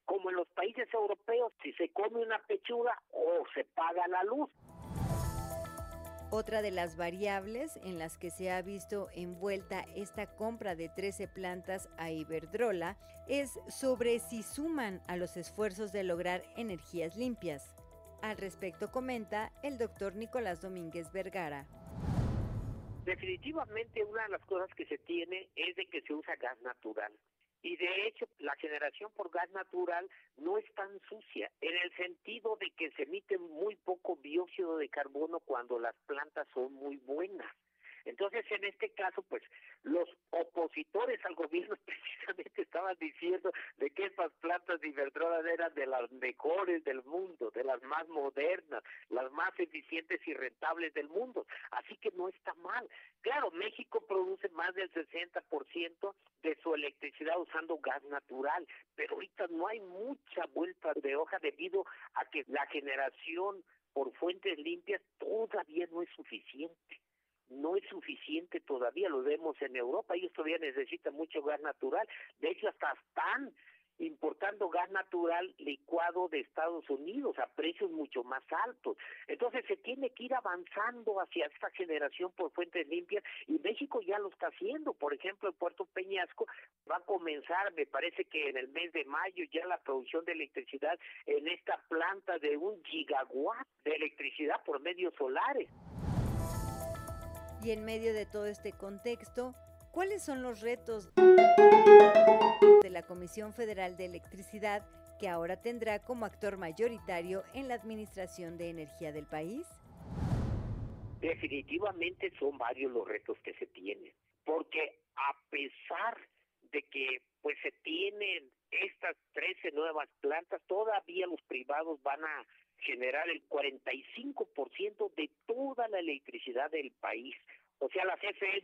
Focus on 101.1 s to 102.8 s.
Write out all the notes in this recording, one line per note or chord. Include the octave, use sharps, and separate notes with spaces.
F#4
F5
G#4
A4
G#4
D#5
E5
A4
A#5
G#4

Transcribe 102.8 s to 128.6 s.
de la Comisión Federal de Electricidad que ahora tendrá como actor mayoritario en la administración de energía del país? Definitivamente son varios los retos que se tienen, porque a pesar de que pues se tienen estas 13 nuevas plantas, todavía los privados van a generar el 45% de toda la electricidad del país. O sea, la CFE